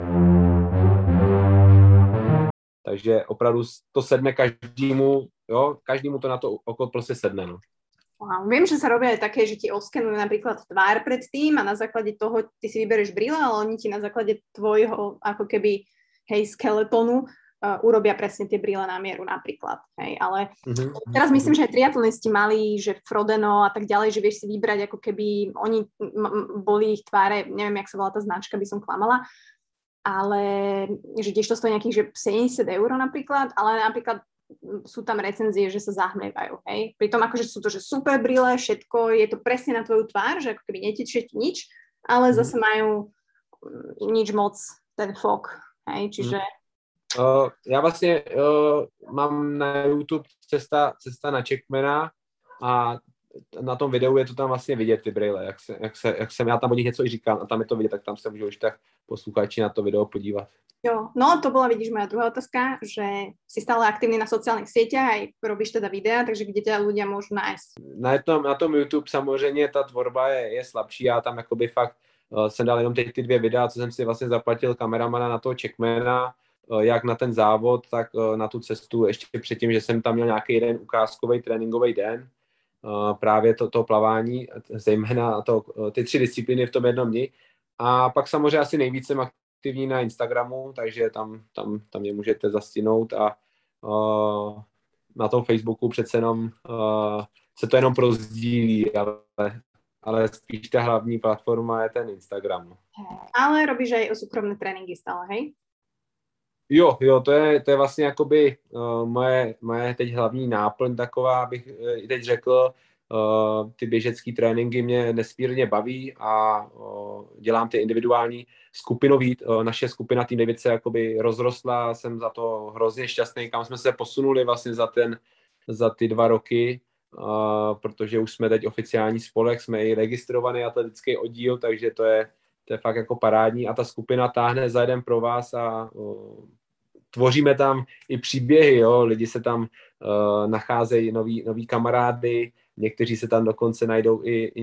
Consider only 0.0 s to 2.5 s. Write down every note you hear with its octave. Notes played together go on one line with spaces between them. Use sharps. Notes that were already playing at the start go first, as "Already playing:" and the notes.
Already playing: F2
F#2
G2
F2
G2
A2
D#3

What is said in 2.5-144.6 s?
takže opravdu to sedne každému Jo, každému to na to oko prostě sedne. No. Wow. Viem, že robia aj také, že ti oskenujú napríklad tvár pred tým a na základe toho ty si vybereš brýle, ale oni ti na základe tvojho ako keby hej, skeletonu uh, urobia presne tie brýle na mieru napríklad. Hej, ale uh-huh. teraz myslím, že aj triatlonisti mali, že Frodeno a tak ďalej, že vieš si vybrať ako keby oni boli ich tváre, neviem, jak sa volá tá značka, by som klamala, ale že tiež to stojí nejakých že 70 eur napríklad, ale napríklad sú tam recenzie, že sa zahmlievajú, hej. Pritom akože sú to, že super brýle, všetko, je to presne na tvoju tvár, že ako keby netečie ti nič, ale mm. zase majú mm, nič moc ten fok, hej, čiže... Uh, já vlastně uh, mám na YouTube cesta, cesta na Checkmana a na tom videu je to tam vlastně vidět, ty brýle, jak, se, jak, se, jak jsem, já tam o nich něco i říkám a tam je to vidět, tak tam se můžou už tak posluchači na to video podívat. Jo, no to bola, vidíš, moja druhá otázka, že si stále aktívny na sociálnych sieťach, aj robíš teda videa, takže kde ťa ľudia môžu nájsť? Na tom, na tom YouTube samozřejmě ta tvorba je, je slabší, já tam jakoby fakt uh, jsem dal jenom ty, ty dvě videa, co jsem si vlastně zaplatil kameramana na toho Checkmana, jak na ten závod, tak uh, na tu cestu, ještě předtím, že jsem tam měl nějaký jeden ukázkový tréninkový den, uh, právě to, to plavání, zejména to, ty tři disciplíny v tom jednom dni. A pak samozřejmě asi nejvíc jsem aktivní na Instagramu, takže tam, tam, tam mě můžete zastinout a uh, na tom Facebooku přece jenom uh, se to jenom prozdílí, ale, ale spíš ta hlavní platforma je ten Instagram. No. Ale robíš aj o súkromné tréninky stále, hej? Jo, jo, to je, to je vlastně jakoby uh, moje, moje teď hlavní náplň taková, bych uh, teď řekl, Uh, ty běžecké tréninky mě nesmírně baví a uh, dělám ty individuální skupinový. Uh, naše skupina tým David se jakoby rozrostla, jsem za to hrozně šťastný, kam jsme se posunuli vlastně za, ten, za ty dva roky, protože už jsme teď oficiální spolek, jsme i registrovaný atletický oddíl, takže to je, to je fakt jako parádní a ta skupina táhne za jeden pro vás a tvoříme tam i příběhy, jo? lidi se tam uh, nacházejí, noví, noví kamarády, někteří se tam dokonce najdou i, i